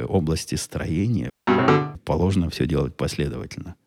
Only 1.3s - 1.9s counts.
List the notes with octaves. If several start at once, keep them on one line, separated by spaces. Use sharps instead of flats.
G2 B2
A2 C3
B2 D3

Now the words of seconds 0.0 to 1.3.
области строения